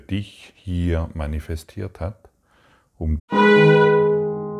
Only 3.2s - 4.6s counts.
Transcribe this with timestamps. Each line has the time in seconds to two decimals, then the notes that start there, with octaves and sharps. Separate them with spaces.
3.32 G#3 B4
3.56 D#3